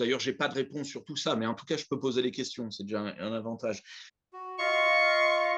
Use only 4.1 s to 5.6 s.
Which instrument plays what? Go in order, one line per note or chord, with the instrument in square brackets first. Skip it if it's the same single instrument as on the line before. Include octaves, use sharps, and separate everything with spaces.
[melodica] F#4
[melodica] F4 D#5 F5 [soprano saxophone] C#6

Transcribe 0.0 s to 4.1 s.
D'ailleurs, j'ai pas de réponse sur tout ça, mais en tout cas, je peux poser des questions, c'est déjà un, avantage.